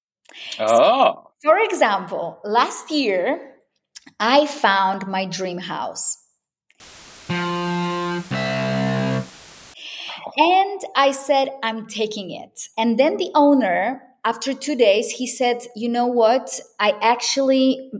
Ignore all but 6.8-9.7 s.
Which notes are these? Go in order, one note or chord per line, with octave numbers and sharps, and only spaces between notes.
F3
C2 E5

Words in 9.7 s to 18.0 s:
And I said, I'm taking it. And then the owner, after two days, he said, You know what? I actually